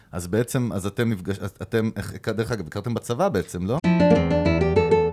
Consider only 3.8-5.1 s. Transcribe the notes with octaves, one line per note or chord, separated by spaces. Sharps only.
F3 E4
D4
A#3
E2 C4
D4
E2 E4
G4
E2 A4
A4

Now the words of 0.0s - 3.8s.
אז בעצם, אז אתם נפגש... אז אתם, איך- דרך אגב, הכרתם בצבא בעצם, לא?